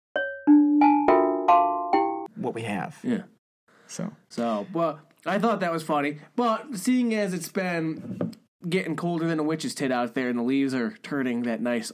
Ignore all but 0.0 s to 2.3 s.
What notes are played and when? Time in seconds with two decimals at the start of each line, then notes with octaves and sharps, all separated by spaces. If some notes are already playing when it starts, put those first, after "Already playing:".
0.16 C#5
0.47 D4
0.81 G#5 A5
1.08 F4 F#4 A4 A#4 E5 G5
1.48 F5 A5 C6 D6
1.93 E4 G4 G5